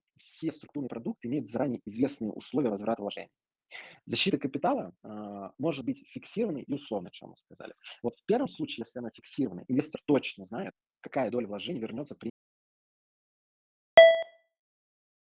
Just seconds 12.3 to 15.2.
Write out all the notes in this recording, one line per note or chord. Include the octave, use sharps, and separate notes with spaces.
E5